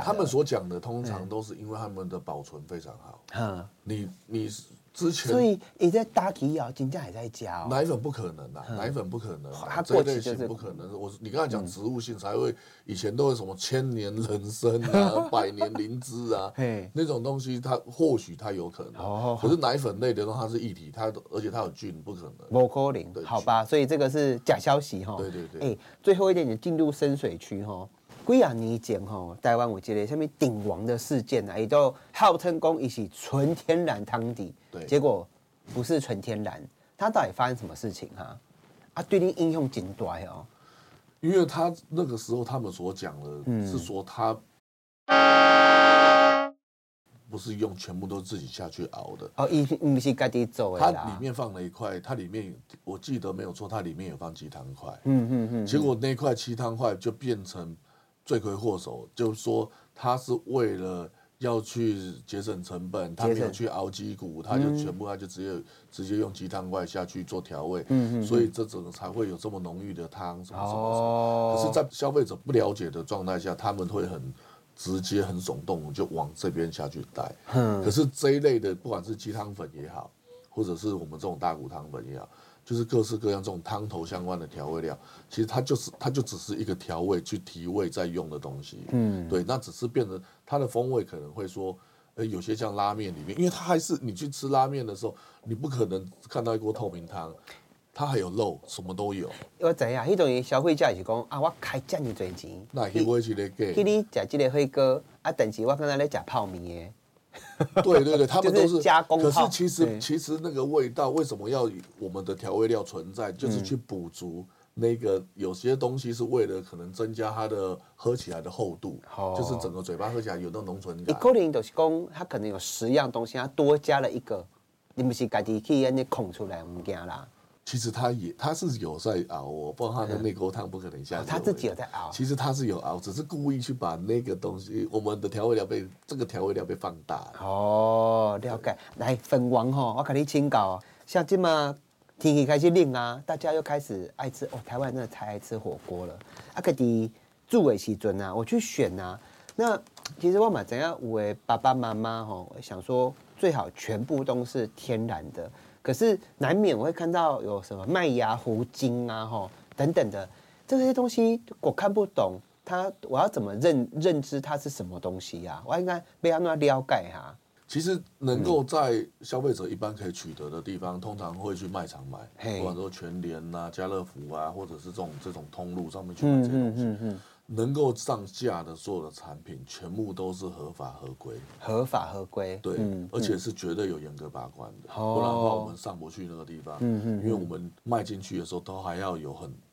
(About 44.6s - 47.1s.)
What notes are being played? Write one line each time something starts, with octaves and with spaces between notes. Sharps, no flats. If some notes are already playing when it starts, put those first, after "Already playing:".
C#4 D#5 G5